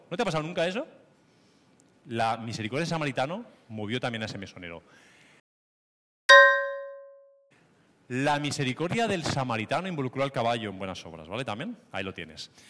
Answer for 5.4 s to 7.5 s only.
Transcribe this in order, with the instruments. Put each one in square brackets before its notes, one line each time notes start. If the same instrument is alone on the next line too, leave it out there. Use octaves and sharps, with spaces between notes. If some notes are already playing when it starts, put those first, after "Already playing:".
[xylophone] C#5 C6 G6 A#6